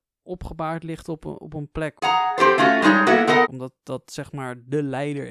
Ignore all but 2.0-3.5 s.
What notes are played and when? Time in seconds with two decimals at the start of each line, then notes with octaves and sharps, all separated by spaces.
2.02 G#4 F#5 A#5
2.38 C4 G4 A4 C5
2.58 A3 C#4 F4 F#4
2.82 G3 G#3 D#4 G#4 C#5
3.06 A#3 B3 E4 F#4 A4
3.27 B3 A4 A#4 D#5 F#5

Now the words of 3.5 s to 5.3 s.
Omdat dat zeg maar de leider is.